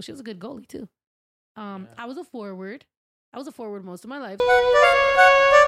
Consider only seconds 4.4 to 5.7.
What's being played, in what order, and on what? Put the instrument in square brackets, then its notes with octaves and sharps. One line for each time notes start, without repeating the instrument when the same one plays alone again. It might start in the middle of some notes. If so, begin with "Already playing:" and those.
Already playing: [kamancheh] B4
[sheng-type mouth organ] F#5
D5
[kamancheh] C#5 [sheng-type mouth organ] F5
[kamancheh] C#5 [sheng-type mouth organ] F#5
[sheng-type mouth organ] D5